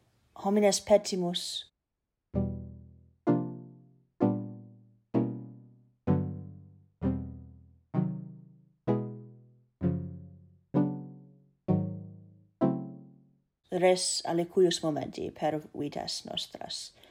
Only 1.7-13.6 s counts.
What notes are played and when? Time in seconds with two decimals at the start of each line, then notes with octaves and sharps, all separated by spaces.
2.34 E2 B2 G3
3.27 C3 F3 A#3 D4 F4
4.20 A#2 G3 B3 D4 F4
5.14 B2 G3 A#3 C#4 E4
6.07 G2 D3 F#3 B3
7.01 E2 B2 G3 C4
7.94 C3 D#3 F#3
8.87 B2 G#3 B3 E4 G#4
9.81 F#2 C#3 F3
10.74 C#3 F#3 B3 D4
11.68 G#2 D#3 F#3
12.61 C#3 F#3 A3 C4 E4